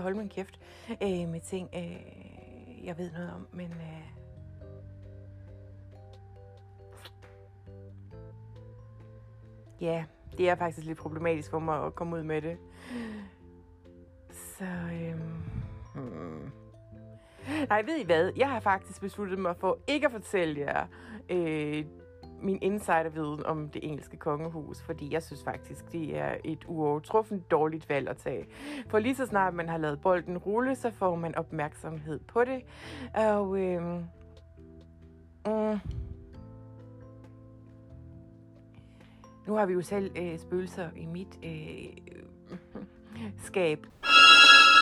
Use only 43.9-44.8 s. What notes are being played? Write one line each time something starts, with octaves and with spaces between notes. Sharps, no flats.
E6 F6 G#6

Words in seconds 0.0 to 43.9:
holde min kæft øh, med ting, øh, jeg ved noget om, men... Øh, ja, det er faktisk lidt problematisk for mig at komme ud med det. Så, øhm... hmm. Nej, ved I hvad? Jeg har faktisk besluttet mig for ikke at fortælle jer øh, min insiderviden om det engelske kongehus, fordi jeg synes faktisk, det er et uovertruffent dårligt valg at tage. For lige så snart man har lavet bolden rulle, så får man opmærksomhed på det. Og øhm, mm, nu har vi jo selv øh, spøgelser i mit øh, skab